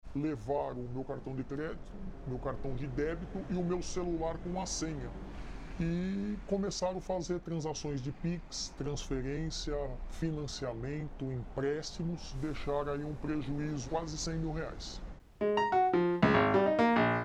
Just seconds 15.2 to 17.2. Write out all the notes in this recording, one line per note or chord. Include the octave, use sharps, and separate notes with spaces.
G#3
A#5
F#4
F3
C#2
G#1
G3
D#4
A#3
A#1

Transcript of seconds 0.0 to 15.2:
Levaram o meu cartão de crédito, meu cartão de débito e o meu celular com a senha e começaram a fazer transações de PIX, transferência, financiamento, empréstimos, deixaram aí um prejuízo quase 100 mil reais.